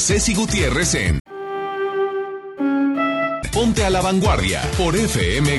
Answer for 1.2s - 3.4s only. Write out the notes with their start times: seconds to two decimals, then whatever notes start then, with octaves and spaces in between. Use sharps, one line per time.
1.31 G4
2.59 C#4
2.96 E5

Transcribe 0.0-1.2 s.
Ceci Gutiérrez en